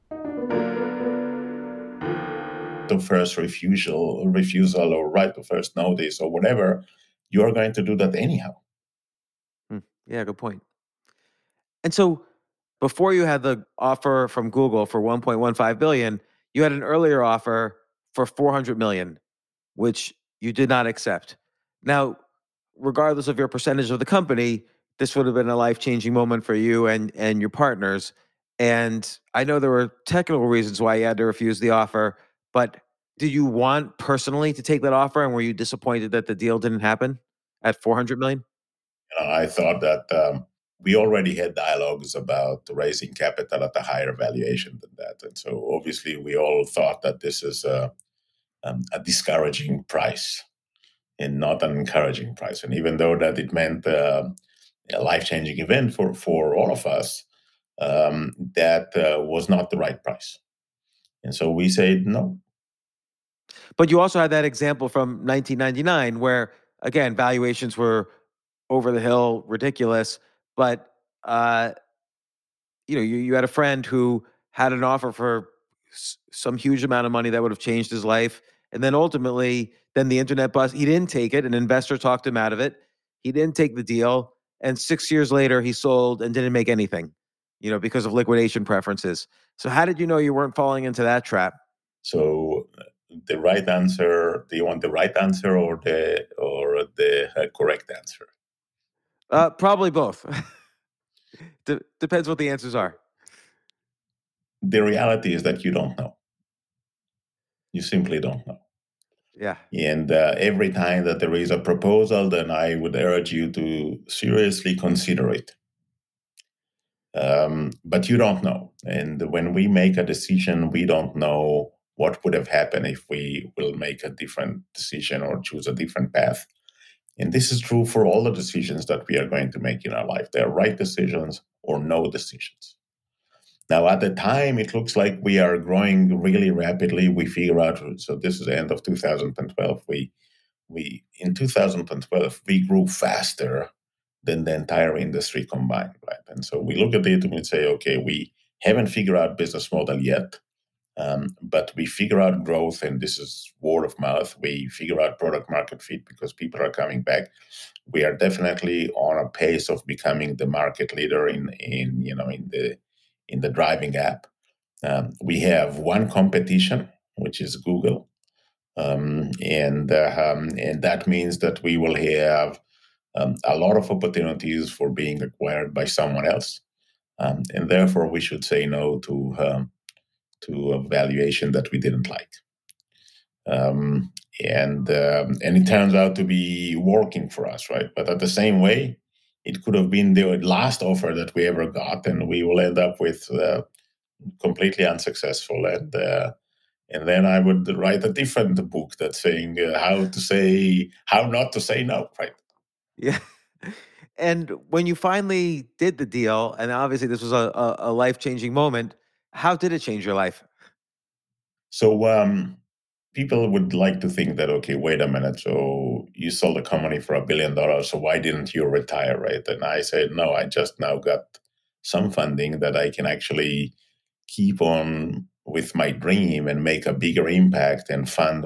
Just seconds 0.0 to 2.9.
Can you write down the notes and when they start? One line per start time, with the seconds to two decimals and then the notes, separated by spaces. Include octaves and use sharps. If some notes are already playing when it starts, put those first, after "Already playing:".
0.11 D#4
0.25 D4
0.37 B3
0.49 D3 F#3 A#3 D4 F4 A#4
0.76 B3
1.00 B3
2.01 D#2 D3 F3